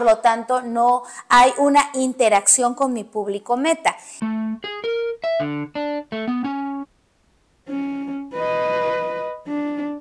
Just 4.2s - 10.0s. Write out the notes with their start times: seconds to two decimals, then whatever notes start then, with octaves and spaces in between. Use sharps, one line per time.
4.22 A3
4.64 G#4
4.84 A#4
5.24 E5
5.40 D3
5.75 D4
6.12 A3
6.28 B3
6.44 C#4
7.69 C#4
8.34 B4 D#5
9.47 D4